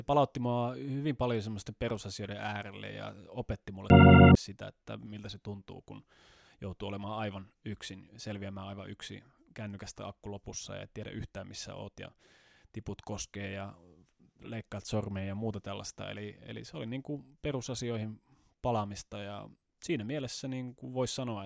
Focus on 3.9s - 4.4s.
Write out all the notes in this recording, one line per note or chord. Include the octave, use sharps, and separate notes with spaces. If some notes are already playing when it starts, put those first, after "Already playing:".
Already playing: F2 C#3 F#3 A#3 F5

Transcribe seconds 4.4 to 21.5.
sitä, että miltä se tuntuu, kun joutuu olemaan aivan yksin, selviämään aivan yksi kännykästä akku lopussa ja et tiedä yhtään missä oot ja tiput koskee ja leikkaat sormeja ja muuta tällaista. Eli, eli se oli niin kuin perusasioihin palaamista ja siinä mielessä niin kuin voisi sanoa,